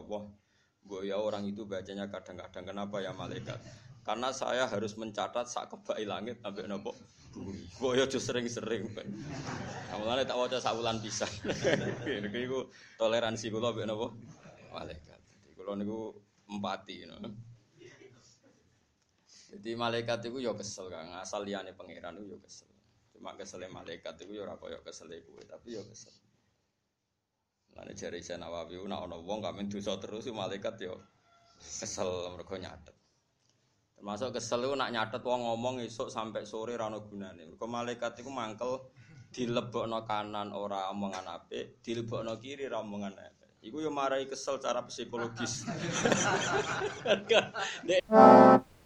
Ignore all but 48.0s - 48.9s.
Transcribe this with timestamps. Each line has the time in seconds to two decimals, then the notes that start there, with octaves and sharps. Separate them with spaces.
48.11 A3
48.14 G3
48.17 C4
48.20 B2